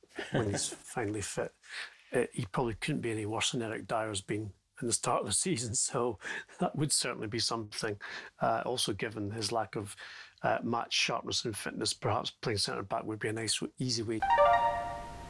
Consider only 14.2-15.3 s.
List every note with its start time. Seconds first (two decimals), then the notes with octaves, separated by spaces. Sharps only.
14.22 G5
14.30 A#5
14.38 D5
14.45 F5
14.53 A#5